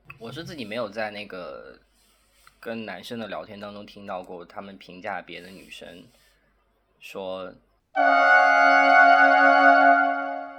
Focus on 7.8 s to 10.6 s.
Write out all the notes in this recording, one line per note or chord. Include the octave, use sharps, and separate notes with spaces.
C#4 D#5 F5 F#5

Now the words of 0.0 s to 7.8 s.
我是自己没有在那个跟男生的聊天当中听到过他们评价别的女生说